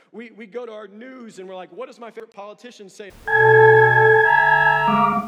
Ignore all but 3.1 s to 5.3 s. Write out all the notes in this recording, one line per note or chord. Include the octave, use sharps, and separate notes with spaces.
B2 A4 G#5 A5 G#6
D3 E5 A#5
G#3 F5 D6